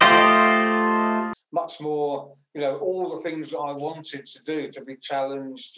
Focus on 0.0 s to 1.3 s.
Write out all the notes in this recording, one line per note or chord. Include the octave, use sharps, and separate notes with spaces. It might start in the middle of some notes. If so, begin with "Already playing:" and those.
A3 F4 G4 C5 D#5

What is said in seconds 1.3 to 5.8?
much more, you know, all the things that I wanted to do, to be challenged,